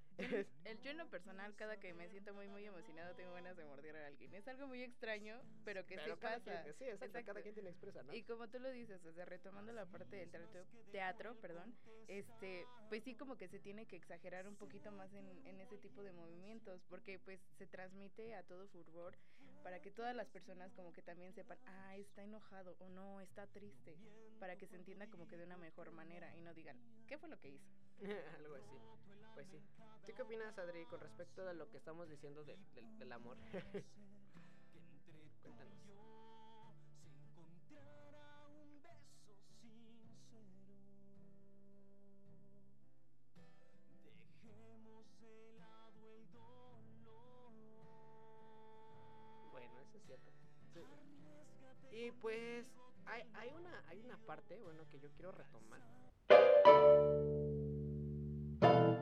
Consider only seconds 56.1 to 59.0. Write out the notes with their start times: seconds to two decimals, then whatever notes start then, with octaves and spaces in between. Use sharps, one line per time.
56.30 B4 C5 D5 D#5 F5 G#5
56.65 D2 A4 D5 B5
58.62 C2 B2 E3 A4 F5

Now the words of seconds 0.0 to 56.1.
El yo en lo personal, cada que me siento muy, muy emocionado, tengo ganas de morder a alguien. Es algo muy extraño, pero que Pero sí cada pasa. quien- sí, exacto, cada quien tiene expresa, ¿no? Y como tú lo dices, o sea, retomando la parte del teatro, teatro, perdón, este, pues sí como que se tiene que exagerar un poquito más en, en ese tipo de movimientos, porque pues se transmite a todo furor para que todas las personas como que también sepan, ah, está enojado o no, está triste, para que se entienda como que de una mejor manera y no digan, ¿qué fue lo que hizo? Algo así. Pues sí. ¿Tú qué opinas, Adri, con respecto a lo que estamos diciendo del- amor? Cuéntanos. Bueno, eso es cierto. Y pues hay, hay una hay una parte, bueno, que yo quiero retomar.